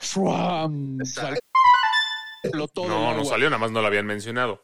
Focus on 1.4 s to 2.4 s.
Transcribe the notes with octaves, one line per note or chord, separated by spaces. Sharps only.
C6
B5
F#6
A5
A6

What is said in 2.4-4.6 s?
no salió, nada más no lo habían mencionado.